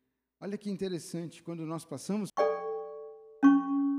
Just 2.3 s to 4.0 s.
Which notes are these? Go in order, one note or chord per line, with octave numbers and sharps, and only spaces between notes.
A4 D5 G5 C#6
C#4 C#6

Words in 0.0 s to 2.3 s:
Olha que interessante, quando nós passamos